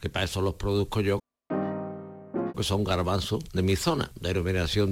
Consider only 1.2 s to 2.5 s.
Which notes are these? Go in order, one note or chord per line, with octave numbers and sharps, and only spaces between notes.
G2 D#3 G3 C4 D#4
A2 F3 G#3 C#4 F4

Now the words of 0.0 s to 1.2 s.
que para eso los produzco yo,